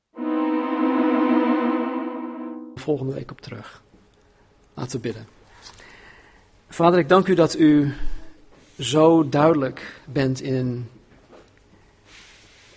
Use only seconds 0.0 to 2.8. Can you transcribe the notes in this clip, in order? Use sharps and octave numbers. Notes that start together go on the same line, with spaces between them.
B3 C4 D#4 E4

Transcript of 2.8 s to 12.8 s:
we volgende week op terug. Laten we bidden. Vader, ik dank u dat u zo duidelijk bent in,